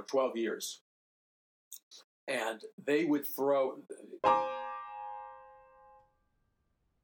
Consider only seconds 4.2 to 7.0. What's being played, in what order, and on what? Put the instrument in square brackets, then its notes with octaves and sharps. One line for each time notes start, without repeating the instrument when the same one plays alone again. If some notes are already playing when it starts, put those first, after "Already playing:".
[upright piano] C5 G#5 A#5 D6